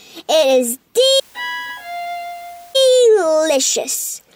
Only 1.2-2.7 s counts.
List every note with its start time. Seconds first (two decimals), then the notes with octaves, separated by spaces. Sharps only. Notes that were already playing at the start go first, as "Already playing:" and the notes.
1.35 B5 G#6
1.80 F5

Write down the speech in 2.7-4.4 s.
delicious.